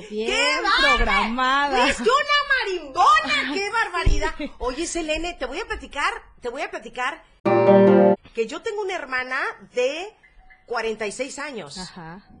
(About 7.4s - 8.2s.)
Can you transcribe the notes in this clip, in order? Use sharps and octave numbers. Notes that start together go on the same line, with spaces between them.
A#2 G4
G3
F3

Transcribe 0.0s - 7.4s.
Bien bárbaro! programadas. ¡Es una marimbona! ¡Qué barbaridad! Oye, Selene, te voy a platicar, te voy a platicar